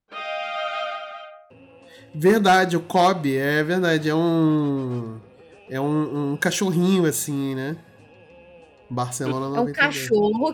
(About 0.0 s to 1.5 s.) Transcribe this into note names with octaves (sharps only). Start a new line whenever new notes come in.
D#5 F5 G5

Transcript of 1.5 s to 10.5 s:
Verdade, o Kobe, é verdade, é um. É um, um cachorrinho assim, né? Barcelona É um 92. cachorro